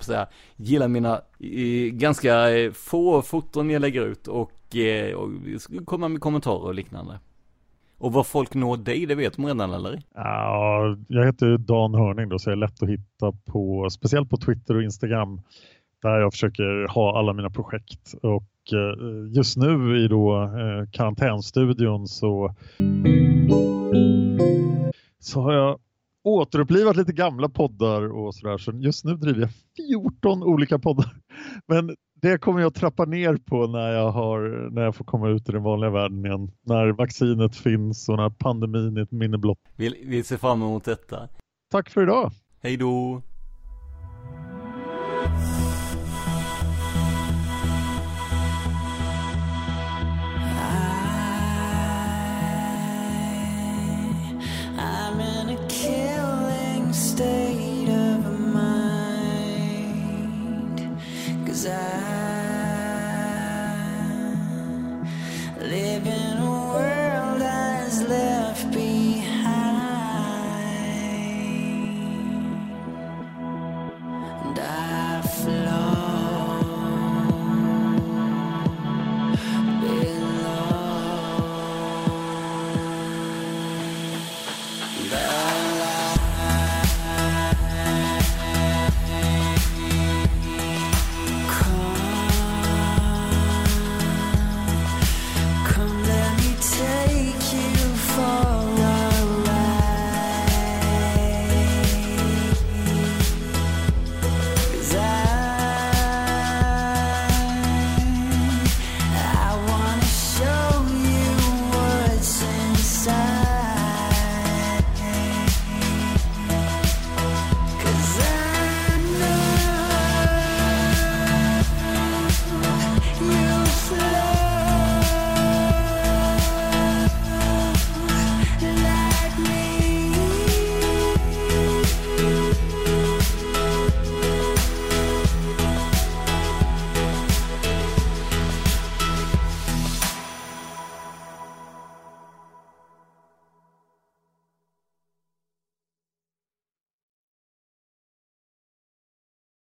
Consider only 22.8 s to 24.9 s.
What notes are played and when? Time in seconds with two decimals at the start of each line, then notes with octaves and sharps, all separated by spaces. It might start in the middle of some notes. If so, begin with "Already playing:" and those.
Already playing: G2 D3 G3 D4
23.04 F2 C3 D#3 B3
23.48 G3 D4 G#4 B4
23.92 G#2 G3 B3
24.37 C3 D#3 B3 F4 C5